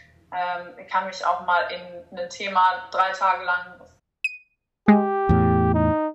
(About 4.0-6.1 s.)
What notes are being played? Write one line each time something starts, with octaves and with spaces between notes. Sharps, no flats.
D#7
G#3 G4
E2 A2
D#4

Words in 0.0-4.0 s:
Ähm, ich kann mich auch mal in ein Thema drei Tage lang